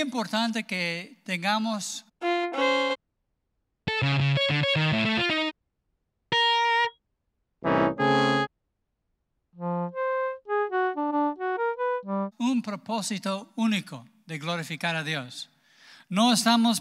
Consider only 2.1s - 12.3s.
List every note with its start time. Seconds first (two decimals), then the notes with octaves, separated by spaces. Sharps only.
2.23 F4
2.54 C#4 C5
3.88 A4
4.02 C#3
4.19 C#3
4.37 C#5
4.50 D3
4.63 C#5
4.76 D#3
4.93 A2
5.05 A3
5.17 F4
5.30 D#4
6.32 A#4
7.64 C2 A2 E3 C#4 D#4
7.99 C#3 A3 C4 C#4 G#4
9.55 F3
9.92 C5
10.48 G#4
10.70 F#4
10.96 D4
11.12 D4
11.39 F#4
11.58 A#4
11.77 B4
12.05 G3